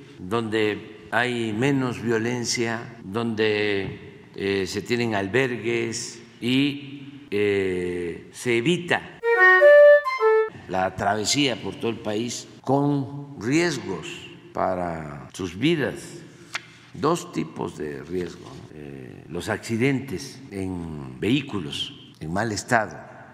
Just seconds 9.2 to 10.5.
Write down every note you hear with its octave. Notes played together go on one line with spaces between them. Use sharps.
A#4
F#4
D5
C6
A4